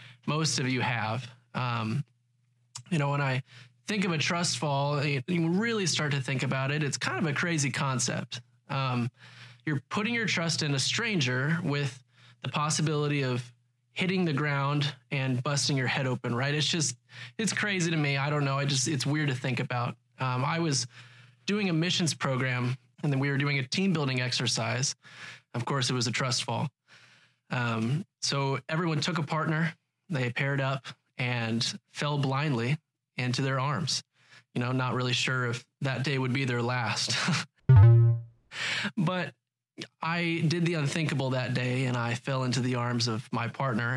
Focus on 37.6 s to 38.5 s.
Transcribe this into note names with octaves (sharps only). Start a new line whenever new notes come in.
C3
G2
A#2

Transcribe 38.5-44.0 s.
but I did the unthinkable that day and I fell into the arms of my partner